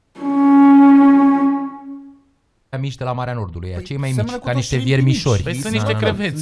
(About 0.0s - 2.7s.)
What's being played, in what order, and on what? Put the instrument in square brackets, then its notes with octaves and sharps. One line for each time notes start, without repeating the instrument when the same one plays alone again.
[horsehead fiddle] C#4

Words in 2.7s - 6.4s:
aia mici de la Marea Nordului, aia Păi, cei mai seamănă mici, cu ca toți niște șirimpii viermișori. mici. Păi sunt Ei niște sunt- creveți.